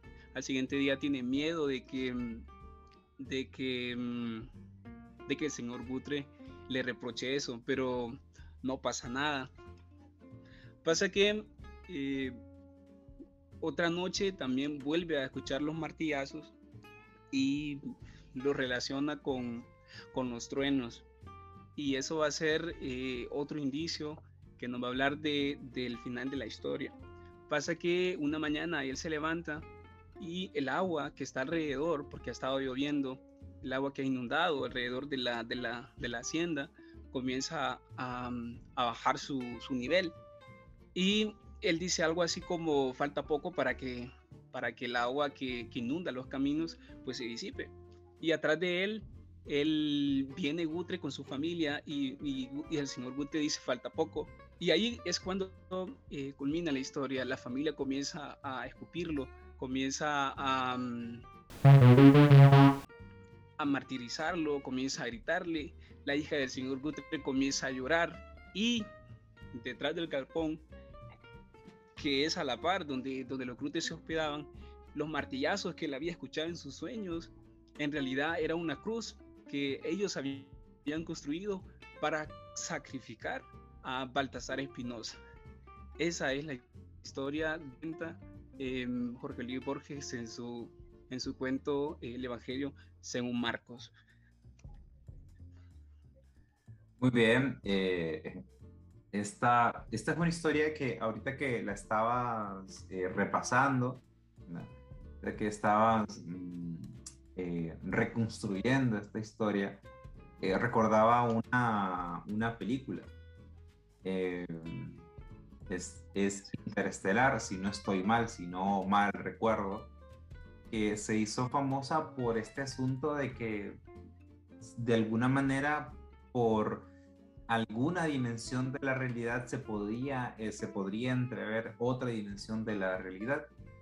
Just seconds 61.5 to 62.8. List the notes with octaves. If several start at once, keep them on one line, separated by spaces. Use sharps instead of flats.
C#3
B2
C#3
D3
C#3
C#3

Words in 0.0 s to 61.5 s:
Al siguiente día tiene miedo de que, de que, de que el señor Butre le reproche eso, pero no pasa nada. Pasa que eh, otra noche también vuelve a escuchar los martillazos y lo relaciona con, con los truenos y eso va a ser eh, otro indicio que nos va a hablar de, del final de la historia. Pasa que una mañana él se levanta y el agua que está alrededor, porque ha estado lloviendo, el agua que ha inundado alrededor de la, de la, de la hacienda, comienza a, a bajar su, su, nivel. Y él dice algo así como falta poco para que, para que el agua que, que inunda los caminos pues se disipe. Y atrás de él él viene Gutre con su familia y, el señor Gutre dice falta poco. Y ahí es cuando eh, culmina la historia. La familia comienza a escupirlo, comienza a,